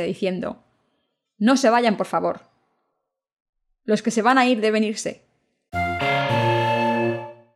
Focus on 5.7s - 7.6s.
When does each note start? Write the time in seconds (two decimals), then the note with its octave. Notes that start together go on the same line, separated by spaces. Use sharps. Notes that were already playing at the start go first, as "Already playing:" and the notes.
5.73 F2 F5
6.01 C#3 C#5 D5 F5 A#5
6.29 A#2 A5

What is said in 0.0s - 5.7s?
diciendo no se vayan, por favor. Los que se van a ir deben irse.